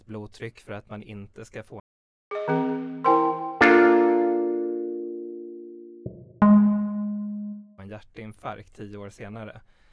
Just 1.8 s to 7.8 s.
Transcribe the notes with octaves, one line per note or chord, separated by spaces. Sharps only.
G#4 D#5
E3 C4 G#4
E4 A#4 C5 G5 G#5 C6
A#3 D4 F4 A4
G#3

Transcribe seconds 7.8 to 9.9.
en hjärtinfarkt tio år senare.